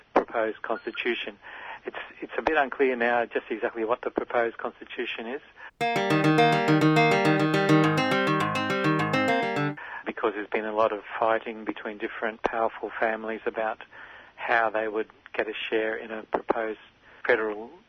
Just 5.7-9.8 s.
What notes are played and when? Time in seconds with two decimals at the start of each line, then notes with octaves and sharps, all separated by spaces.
5.81 A#3
5.96 G3
6.10 D#3
6.24 D#3
6.38 A#3
6.52 G3
6.68 D#3
6.81 D#3
6.96 A#3
7.11 G3
7.25 D#3
7.39 D#3
7.54 G3
7.69 D#3
7.84 G#2
7.97 C4
8.11 G3
8.27 D#3
8.40 G#2
8.55 C4
8.70 G3
8.84 D#3
8.99 G#2
9.13 C4
9.28 A#3
9.42 G3
9.56 D3